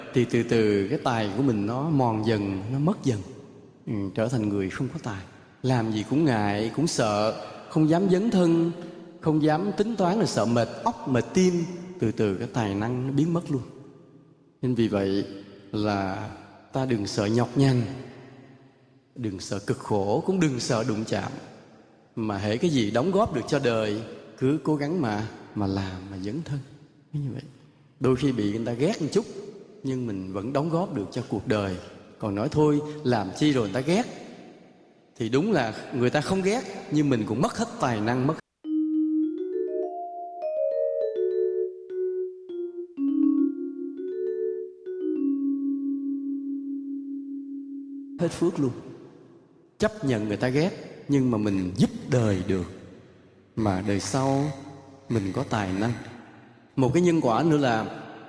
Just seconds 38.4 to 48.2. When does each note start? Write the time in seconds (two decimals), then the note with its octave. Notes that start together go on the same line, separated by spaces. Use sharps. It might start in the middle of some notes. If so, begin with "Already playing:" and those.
38.64 D#4
38.94 D#4
39.23 F4
39.38 F#4
39.53 A4
39.68 D#5
39.83 F5
40.42 D#5
40.57 C#5
40.71 A#4
41.01 A4
41.16 F#4
41.31 A4
41.90 F#4
42.49 F4
42.97 C#4
43.08 D#4
43.23 C#4
43.38 F4
43.97 F#4
44.08 F#4
44.12 A4
44.27 A4
44.86 F#4
45.01 D#4
45.16 C#4